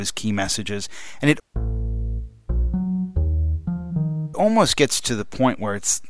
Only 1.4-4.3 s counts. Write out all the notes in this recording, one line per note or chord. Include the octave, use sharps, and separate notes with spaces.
A1
A#1
F#3
D#2
F3
D#3